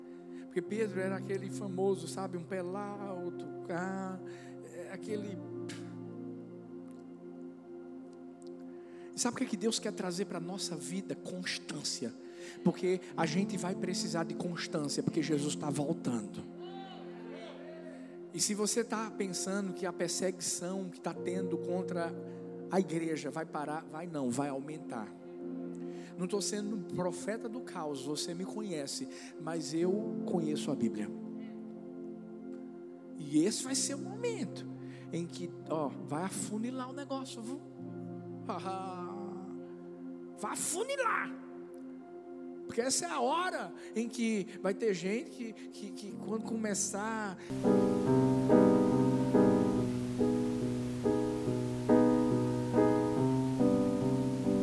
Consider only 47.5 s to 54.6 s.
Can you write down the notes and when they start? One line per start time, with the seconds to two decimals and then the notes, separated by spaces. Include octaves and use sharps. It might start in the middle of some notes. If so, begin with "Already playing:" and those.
Already playing: C3 G3
47.64 G3 B3 D#4 G#4
48.06 C3
48.49 G3 B3 D#4 G#4
48.91 C3
49.34 G3 B3 D#4 G#4
49.77 B2
50.18 B3 D#4 G#4
50.61 B2
51.04 B3 D#4 G#4
51.46 B2
51.89 B3 D#4 G#4
52.31 B2
52.73 B3 D#4 G#4
53.16 C3
53.59 G3 B3 D4
54.01 C3
54.44 G3 B3 D4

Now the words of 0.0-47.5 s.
Porque Pedro era aquele famoso, sabe, um pé lá, outro cá, é, aquele. E sabe o que, é que Deus quer trazer para a nossa vida? Constância. Porque a gente vai precisar de constância, porque Jesus está voltando. E se você está pensando que a perseguição que está tendo contra a igreja vai parar, vai não, vai aumentar. Não estou sendo profeta do caos, você me conhece, mas eu conheço a Bíblia. E esse vai ser o momento em que, ó, vai afunilar o negócio, viu? vai afunilar. Porque essa é a hora em que vai ter gente que, que, que quando começar